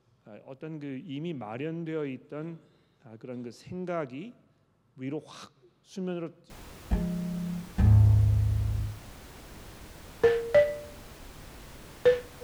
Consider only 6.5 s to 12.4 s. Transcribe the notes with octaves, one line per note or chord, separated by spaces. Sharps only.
F3 G#3
G#1 D2
A#4
D5
B4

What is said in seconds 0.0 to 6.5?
아, 어떤 그 이미 마련되어 있던 그런 그 생각이 위로 확 수면으로